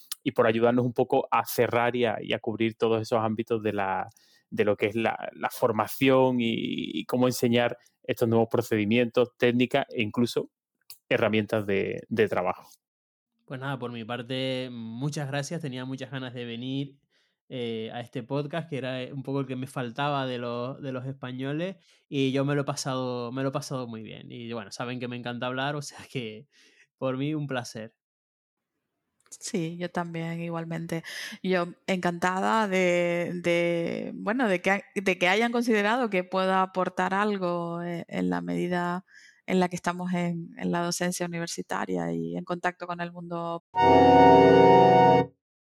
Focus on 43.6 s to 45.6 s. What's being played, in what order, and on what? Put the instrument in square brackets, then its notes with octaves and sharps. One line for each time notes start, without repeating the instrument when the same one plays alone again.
[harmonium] F#2 C3 E3 F#5 A#5